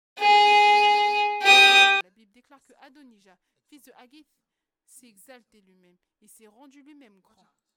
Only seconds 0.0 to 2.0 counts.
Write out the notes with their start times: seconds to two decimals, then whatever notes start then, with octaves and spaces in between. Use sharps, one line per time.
0.20 G#4
1.43 G4 D#6